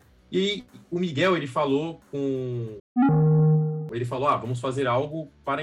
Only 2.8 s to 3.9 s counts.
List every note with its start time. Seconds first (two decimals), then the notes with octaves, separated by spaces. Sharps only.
2.96 B3
3.02 C#4
3.09 D#3